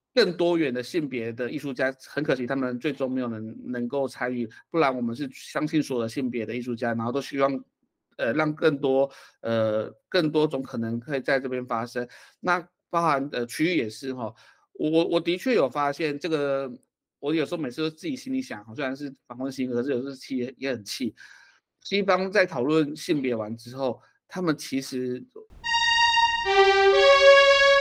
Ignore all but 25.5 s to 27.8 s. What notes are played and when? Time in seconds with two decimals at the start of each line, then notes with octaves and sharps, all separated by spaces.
25.62 A#5
26.44 G4
26.91 C#5